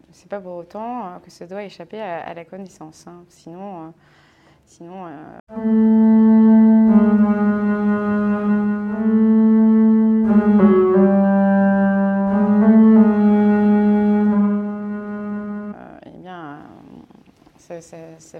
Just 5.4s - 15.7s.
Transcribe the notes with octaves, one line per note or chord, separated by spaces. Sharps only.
A3
G#3
G#3
A3
G#3
F#3
G3
G#3
A3
G#3
G#3